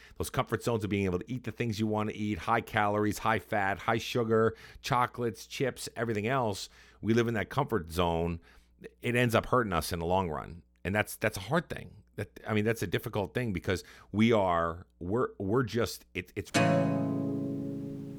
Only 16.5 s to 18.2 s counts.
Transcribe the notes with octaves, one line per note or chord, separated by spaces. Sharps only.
A2 C#3 E3 F#3 G#3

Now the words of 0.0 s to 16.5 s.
Those comfort zones of being able to eat the things you want to eat, high calories, high fat, high sugar, chocolates, chips, everything else. We live in that comfort zone. It ends up hurting us in the long run. And that's that's a hard thing. That I mean, that's a difficult thing because we are we're we're just it, it's